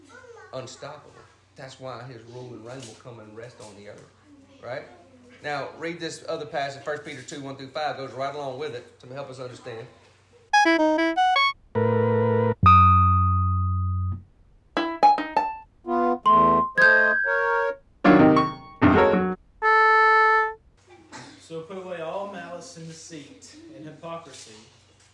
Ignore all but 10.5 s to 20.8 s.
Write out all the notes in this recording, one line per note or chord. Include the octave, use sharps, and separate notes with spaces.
G#5
E4
D#4
E4
F#5
C#6
A2 A#4 B4
F#2 D#6
E4
G#5
D#4
A5
B3 F4
E2 A3 C6
A3 C5 D#5 G6 G#6
A#4 C#5
D#3 F#3 D4 F4 C#5
C3 D#3 D#4
C#6
G#1 E2 G2
G#3 F#4 A4 A#4 C#5
F#3
A4